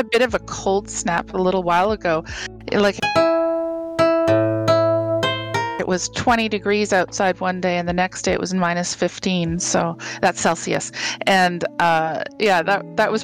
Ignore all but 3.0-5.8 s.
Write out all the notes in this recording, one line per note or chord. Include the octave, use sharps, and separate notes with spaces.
G#5
E4
E4
A2
E4
C5
A#4